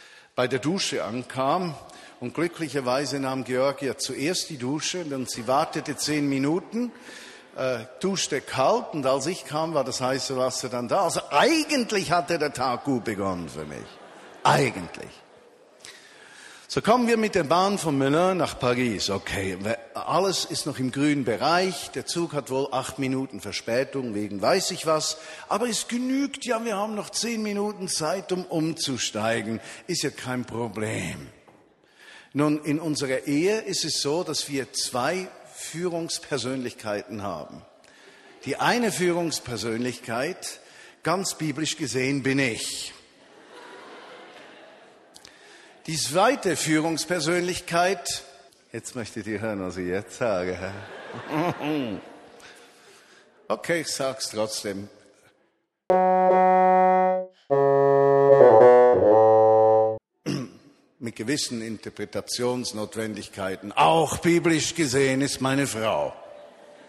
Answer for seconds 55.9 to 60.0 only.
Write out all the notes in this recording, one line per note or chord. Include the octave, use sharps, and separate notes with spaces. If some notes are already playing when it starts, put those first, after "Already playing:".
Already playing: F#3
F#3
C#3
C#3
B2
A2
B2
F#2
G#2
A2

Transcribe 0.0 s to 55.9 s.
bei der Dusche ankam. Und glücklicherweise nahm Georgia zuerst die Dusche, und sie wartete zehn Minuten, äh, duschte kalt und als ich kam, war das heiße Wasser dann da. Also eigentlich hatte der Tag gut begonnen für mich. Eigentlich. So kommen wir mit der Bahn von Melun nach Paris. Okay, alles ist noch im grünen Bereich. Der Zug hat wohl acht Minuten Verspätung wegen weiß ich was. Aber es genügt ja, wir haben noch zehn Minuten Zeit, um umzusteigen. Ist ja kein Problem. Nun, in unserer Ehe ist es so, dass wir zwei Führungspersönlichkeiten haben. Die eine Führungspersönlichkeit, ganz biblisch gesehen, bin ich. Die zweite Führungspersönlichkeit, jetzt möchtet ihr hören, was ich jetzt sage. Okay, ich sag's trotzdem